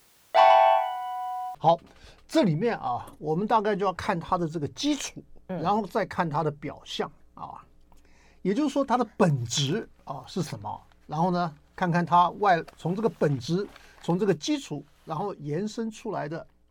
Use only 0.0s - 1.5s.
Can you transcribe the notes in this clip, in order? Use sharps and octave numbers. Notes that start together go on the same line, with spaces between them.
E5 F#5 G5 A5 B5 C#6
F#5 B5